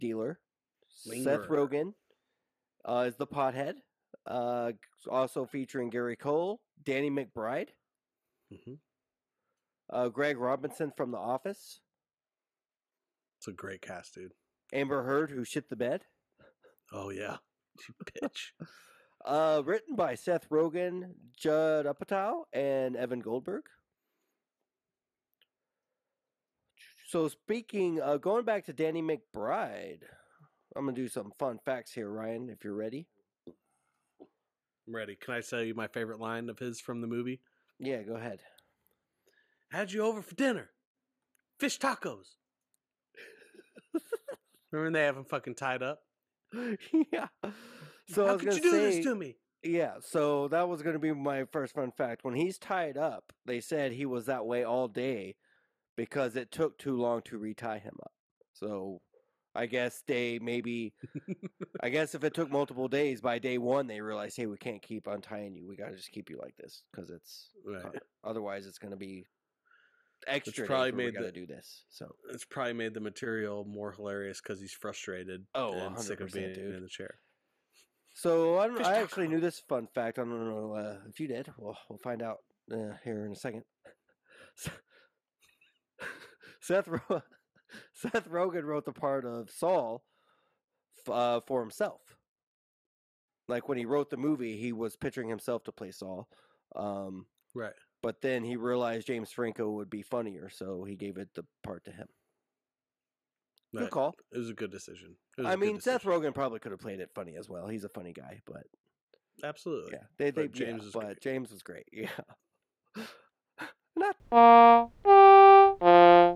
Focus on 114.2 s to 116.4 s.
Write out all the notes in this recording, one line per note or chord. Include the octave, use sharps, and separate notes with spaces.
A#3
G4
F3